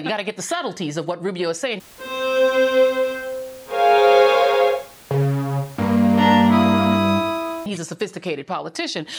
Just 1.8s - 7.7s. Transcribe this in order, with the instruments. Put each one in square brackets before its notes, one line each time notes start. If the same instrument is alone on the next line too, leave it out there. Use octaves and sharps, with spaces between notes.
[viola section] C4 C5
G#4 A#4 C5 C#5 F5 G#5
[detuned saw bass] C#3
[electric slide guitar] G2 [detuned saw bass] A#3
[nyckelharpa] D4 A#5
E4 D#6